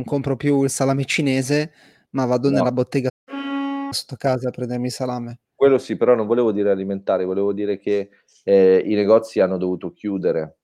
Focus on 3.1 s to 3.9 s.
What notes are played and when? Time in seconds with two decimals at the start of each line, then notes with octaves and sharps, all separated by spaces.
3.29 C#4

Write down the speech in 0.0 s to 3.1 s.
compro più il salame cinese, ma vado no. nella bottega